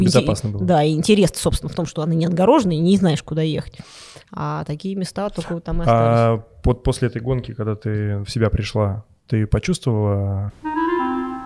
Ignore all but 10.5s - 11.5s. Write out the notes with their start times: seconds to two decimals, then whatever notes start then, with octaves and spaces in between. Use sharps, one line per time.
10.64 D#4
10.76 E4
10.87 F4
10.99 C4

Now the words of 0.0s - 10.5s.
бы, безопасно было. Да, и интерес, собственно, в том, что она не отгорожена и не знаешь, куда ехать. А такие места только вот там и а остались. А вот после этой гонки, когда ты в себя пришла, ты почувствовала